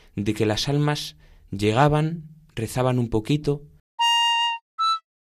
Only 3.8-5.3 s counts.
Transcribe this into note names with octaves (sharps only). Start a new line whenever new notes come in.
A#5
E6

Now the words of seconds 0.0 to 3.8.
de que las almas llegaban, rezaban un poquito,